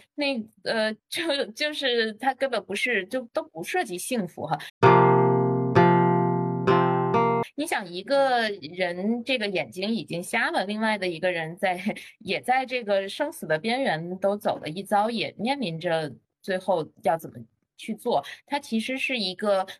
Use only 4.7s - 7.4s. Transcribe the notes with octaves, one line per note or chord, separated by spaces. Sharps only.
C3 F3 A#3
C3 F3
C3 F3 C4
A#3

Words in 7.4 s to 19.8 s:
你想一个人这个眼睛已经瞎了，另外的一个人在也在这个生死的边缘都走了一遭，也面临着最后要怎么去做。他其实是一个。